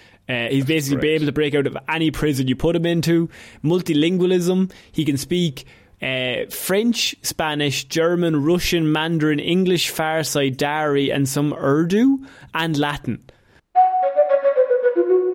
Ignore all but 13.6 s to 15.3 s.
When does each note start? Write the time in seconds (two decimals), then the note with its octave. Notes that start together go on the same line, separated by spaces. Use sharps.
13.75 F#5
14.02 C#5
14.16 D5
14.29 C#5
14.43 C#5
14.56 C5
14.69 B4
14.82 B4
14.95 F4
15.09 F#4